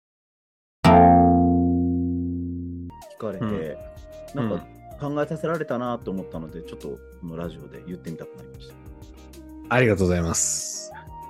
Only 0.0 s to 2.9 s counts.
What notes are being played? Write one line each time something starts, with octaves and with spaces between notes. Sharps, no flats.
F2 A#3 A#5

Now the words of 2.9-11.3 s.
聞かれて、なんか考えさせられたなと思ったのでちょっとこのラジオで言ってみたくなりましたありがとうございます。